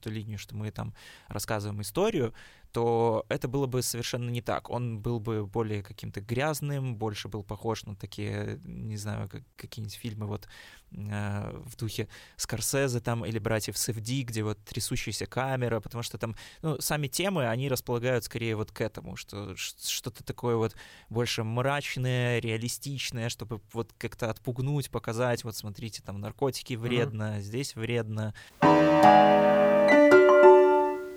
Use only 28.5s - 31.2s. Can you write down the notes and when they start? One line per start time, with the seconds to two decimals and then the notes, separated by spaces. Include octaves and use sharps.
28.62 E2 D#3 D5 B5 C6
29.03 G#3 F#5 G#5 D6
29.88 D4 B6
30.11 D4 F#4 F6
30.29 C6
30.43 F#4 A5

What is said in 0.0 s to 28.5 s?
эту линию, что мы там рассказываем историю, то это было бы совершенно не так. Он был бы более каким-то грязным, больше был похож на такие, не знаю, как, какие-нибудь фильмы вот в духе Скорсезе там или «Братьев Севди», где вот трясущаяся камера, потому что там, ну, сами темы, они располагают скорее вот к этому, что что-то такое вот больше мрачное, реалистичное, чтобы вот как-то отпугнуть, показать, вот смотрите, там наркотики вредно, mm-hmm. здесь вредно,